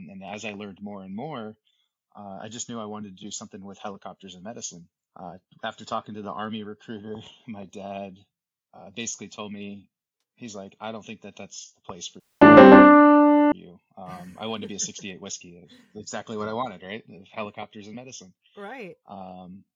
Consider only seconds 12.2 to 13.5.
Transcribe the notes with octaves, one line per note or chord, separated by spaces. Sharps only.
A1 D4
G3 C4
D4